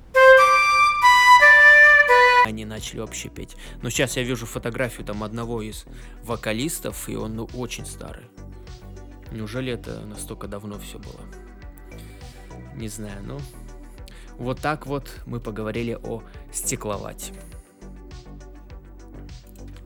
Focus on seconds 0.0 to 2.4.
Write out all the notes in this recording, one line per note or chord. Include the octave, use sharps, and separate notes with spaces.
C5
D6
B5
D5
B4